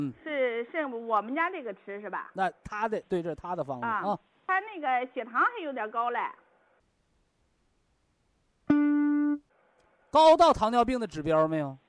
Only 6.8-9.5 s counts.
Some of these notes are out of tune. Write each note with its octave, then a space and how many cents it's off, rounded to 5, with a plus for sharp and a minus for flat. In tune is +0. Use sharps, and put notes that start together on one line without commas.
D4 -5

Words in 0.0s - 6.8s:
嗯。是是，我们家这个吃是吧？那他的对，这是他的方法啊。他那个血糖还有点高嘞，